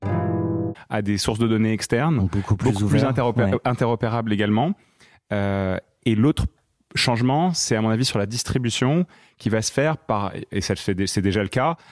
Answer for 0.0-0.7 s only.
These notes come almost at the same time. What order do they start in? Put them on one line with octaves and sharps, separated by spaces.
G2 G#3 A#2 E3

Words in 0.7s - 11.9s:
à des sources de données externes beaucoup plus beaucoup plus ouvert. interopé- Ouais. interopérable également. Et l'autre changement, c'est à mon avis sur la distribution qui va se faire par, et c'est déjà le cas,